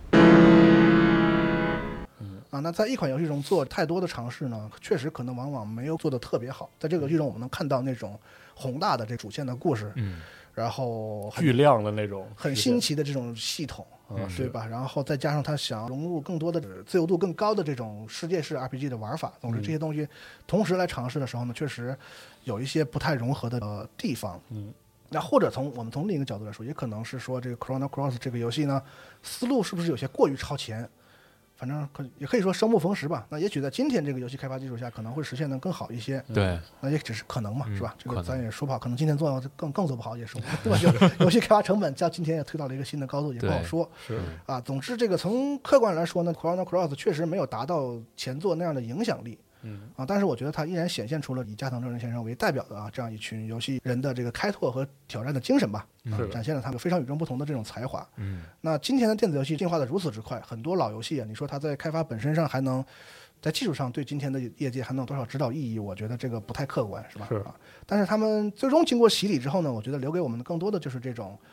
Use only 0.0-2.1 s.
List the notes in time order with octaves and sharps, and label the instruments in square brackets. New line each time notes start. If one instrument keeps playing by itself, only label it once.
[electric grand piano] C#3 E3 F3 G#3 A3